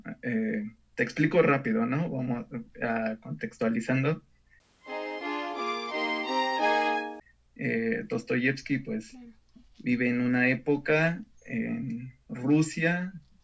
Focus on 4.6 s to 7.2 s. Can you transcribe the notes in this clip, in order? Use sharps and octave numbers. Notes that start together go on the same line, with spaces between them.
C4 D#4 G#4 C6
D4 F4 G#4
A#3 F4 G#4 D6
A#3 D#4 G4 C6
C4 G4 A#5
A#3 D#4 G#4 G#5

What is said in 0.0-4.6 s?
Eh, te explico rápido, ¿no? Vamos a, contextualizando.